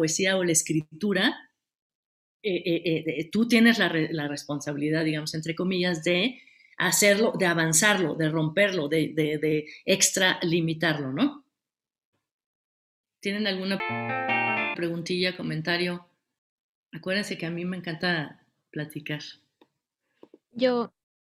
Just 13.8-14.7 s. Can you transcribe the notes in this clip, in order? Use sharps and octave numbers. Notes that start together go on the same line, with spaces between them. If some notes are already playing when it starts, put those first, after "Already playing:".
Already playing: F4 A4
A#2
C4
A#2 D#4 G4
A3
D4 F4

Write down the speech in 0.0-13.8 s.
poesía o la escritura, eh, eh, eh, tú tienes la, la responsabilidad, digamos, entre comillas, de hacerlo, de avanzarlo, de romperlo, de, de, de extra limitarlo, ¿no? ¿Tienen alguna